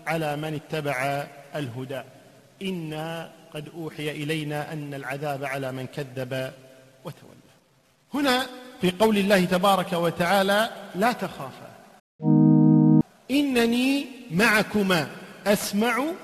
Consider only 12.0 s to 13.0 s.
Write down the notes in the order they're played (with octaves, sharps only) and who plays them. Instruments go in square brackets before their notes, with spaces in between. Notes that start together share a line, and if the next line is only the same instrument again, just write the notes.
[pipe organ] D#3 G#3 B3 D#4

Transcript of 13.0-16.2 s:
إنني معكما أسمع